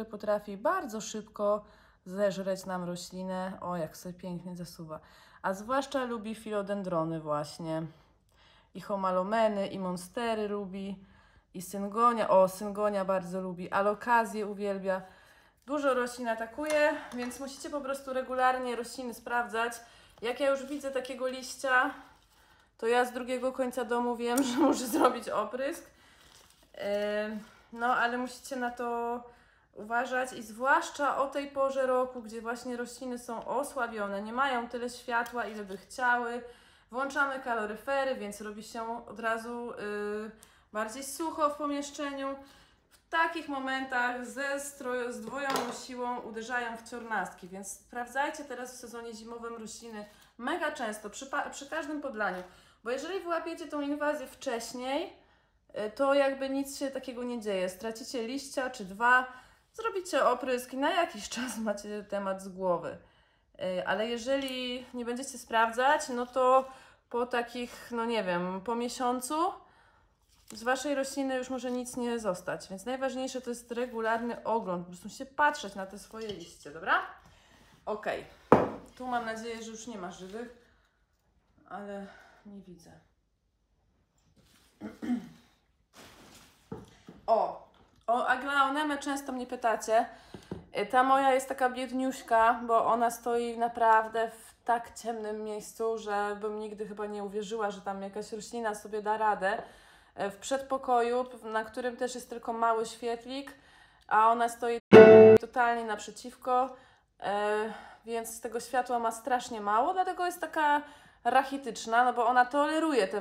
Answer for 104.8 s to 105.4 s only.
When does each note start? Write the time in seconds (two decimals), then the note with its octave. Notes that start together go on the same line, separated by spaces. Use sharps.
104.93 A2 A3 F#4 A4 E5